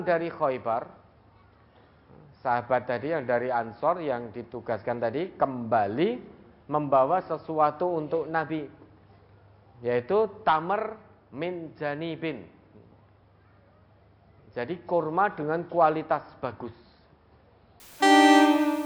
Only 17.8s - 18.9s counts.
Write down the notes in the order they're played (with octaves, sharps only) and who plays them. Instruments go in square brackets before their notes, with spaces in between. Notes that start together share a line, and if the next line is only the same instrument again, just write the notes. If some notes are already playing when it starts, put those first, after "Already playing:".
[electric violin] D4 D#4 [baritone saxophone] G4